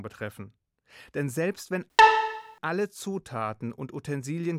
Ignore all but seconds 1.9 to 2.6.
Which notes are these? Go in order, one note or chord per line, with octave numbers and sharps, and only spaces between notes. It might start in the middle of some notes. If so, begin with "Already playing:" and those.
A4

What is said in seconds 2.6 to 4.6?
alle Zutaten und Utensilien